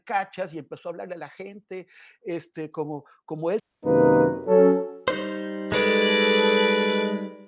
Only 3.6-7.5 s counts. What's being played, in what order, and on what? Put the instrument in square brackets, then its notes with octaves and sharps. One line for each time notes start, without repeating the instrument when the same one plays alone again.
[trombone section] F#2 C3 D#3 A#3 D#4 B4
F#3 C#4 A4
[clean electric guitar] G3 D#4 C5
[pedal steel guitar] G#3 [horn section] A4 [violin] B4 D5